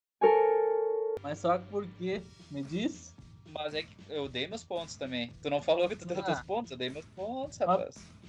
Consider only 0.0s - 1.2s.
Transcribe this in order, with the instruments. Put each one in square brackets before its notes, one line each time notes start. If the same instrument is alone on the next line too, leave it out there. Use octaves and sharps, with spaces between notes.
[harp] A4 A#4 C#5 G#5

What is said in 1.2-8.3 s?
Mais fraco por quê? Me diz? Mas é que eu dei meus pontos também. Tu não falou que tu deu Ah. teus pontos? Eu dei meus pontos, rapaz.